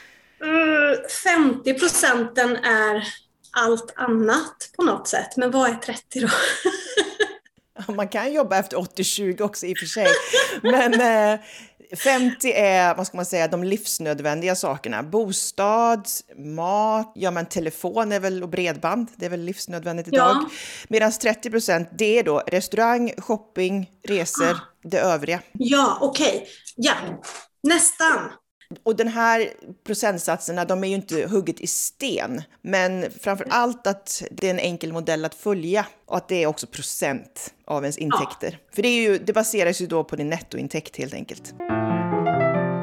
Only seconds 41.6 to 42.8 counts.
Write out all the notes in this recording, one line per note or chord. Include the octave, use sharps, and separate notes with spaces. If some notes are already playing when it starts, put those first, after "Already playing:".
Already playing: F4
A2
F3
E3 G#4
F5
C3
E5
F3 D5